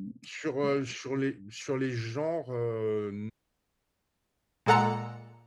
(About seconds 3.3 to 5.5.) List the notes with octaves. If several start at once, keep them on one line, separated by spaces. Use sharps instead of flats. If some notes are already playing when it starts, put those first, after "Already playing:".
A#2 G#3 A4 F#5 A#5 C#7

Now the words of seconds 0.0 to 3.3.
sur, euh, sur, les, sur les genres, euh,